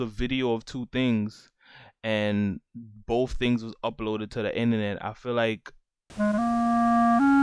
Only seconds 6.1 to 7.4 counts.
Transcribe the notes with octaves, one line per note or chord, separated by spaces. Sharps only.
G#3
G#3
A#3
C#4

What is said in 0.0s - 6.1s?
a video of two things and both things was uploaded to the internet i feel like